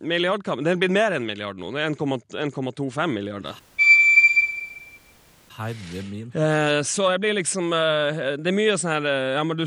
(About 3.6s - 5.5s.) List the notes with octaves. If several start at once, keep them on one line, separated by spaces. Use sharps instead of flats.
D7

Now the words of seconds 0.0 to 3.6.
milliardkampen. Det er blitt mer enn milliard nå. Det er 1,25 milliarder.